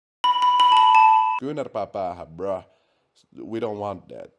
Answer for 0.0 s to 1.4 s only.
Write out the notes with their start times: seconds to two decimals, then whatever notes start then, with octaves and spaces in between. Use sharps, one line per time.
0.24 B5
0.42 B5
0.60 B5
0.72 A5
0.77 B5
0.95 A5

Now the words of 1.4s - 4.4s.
Kyynärpää päähän, bruh, we don't want that.